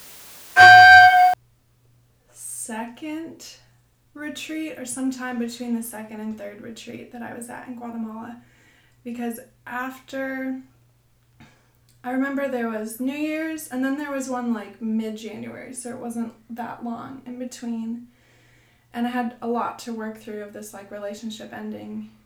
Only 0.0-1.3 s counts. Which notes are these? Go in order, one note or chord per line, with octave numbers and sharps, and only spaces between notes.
F#5 G6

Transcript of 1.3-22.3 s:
second retreat or sometime between the second and third retreat that I was at in Guatemala because after I remember there was New Year's and then there was one like mid January, so it wasn't that long in between. And I had a lot to work through of this like relationship ending